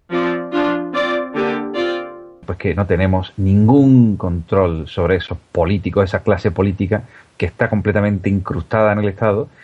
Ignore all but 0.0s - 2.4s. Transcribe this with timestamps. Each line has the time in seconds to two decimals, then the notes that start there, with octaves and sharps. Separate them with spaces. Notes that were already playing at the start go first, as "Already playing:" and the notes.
0.11 F3 C4 F4 D5
0.52 F3 D4 F4
0.93 C4 F4 D5
1.34 D3 A#3 G4
1.76 C4 F4 D5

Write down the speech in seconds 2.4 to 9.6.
Pues que no tenemos ningún control sobre esos políticos, esa clase política que está completamente incrustada en el Estado